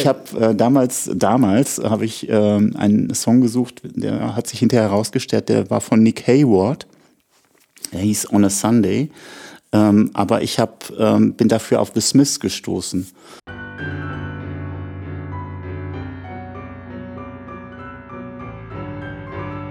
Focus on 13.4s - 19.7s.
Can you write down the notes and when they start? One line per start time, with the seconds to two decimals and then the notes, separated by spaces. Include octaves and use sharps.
13.47 G1 F#6
13.78 F#2 D3 G6
13.91 F#6
14.02 E6
14.09 G1 F#6
14.40 F#2 D3
14.71 G1
15.02 F#2 D3
15.32 G1 B5
15.63 F#2 D3
15.93 C2 G5
16.24 B2 F#3 F#5
16.55 C2 D6
16.86 B2 F#3
17.16 C2 D6
17.47 B2 F#3 D6
17.72 F#6
17.78 C2 E6
18.09 B2 F#3 D6
18.39 A1 D6
18.70 G2 D3 F#3 E6
19.02 A1 G6
19.27 C6
19.32 G2 D3 F#3
19.39 D6
19.51 E6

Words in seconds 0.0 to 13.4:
Ich habe äh, damals, damals habe ich ähm, einen Song gesucht, der hat sich hinterher herausgestellt, der war von Nick Hayward. Der hieß On a Sunday. Ähm, aber ich hab, ähm, bin dafür auf The Smiths gestoßen.